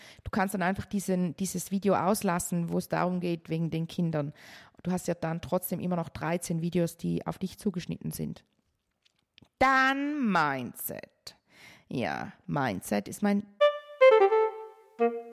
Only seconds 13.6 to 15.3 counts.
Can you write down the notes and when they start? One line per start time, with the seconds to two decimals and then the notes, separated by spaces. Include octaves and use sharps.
13.61 D5
14.01 C5
14.11 A4
14.20 G4
14.31 A4
15.00 A#3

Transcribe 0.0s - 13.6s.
Du kannst dann einfach diesen, dieses Video auslassen, wo es darum geht, wegen den Kindern. Du hast ja dann trotzdem immer noch 13 Videos, die auf dich zugeschnitten sind. Dann Mindset. Ja, Mindset ist mein